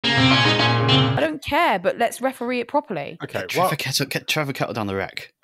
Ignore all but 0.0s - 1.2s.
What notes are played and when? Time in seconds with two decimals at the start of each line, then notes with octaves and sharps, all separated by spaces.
0.04 C#3 A#3
0.17 C3 C4
0.31 A#2 C#4
0.45 G#2 D#4
0.59 A#2 C#4
0.80 C#3
0.89 C4
0.92 C3